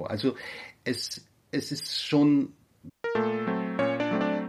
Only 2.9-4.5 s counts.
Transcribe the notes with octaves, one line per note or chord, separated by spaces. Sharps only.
A#4
A#2 A3 A4
F#3 A3 C4
A#2 C#4 C#5
D4 D5
F#3 A3 C4
D4 D5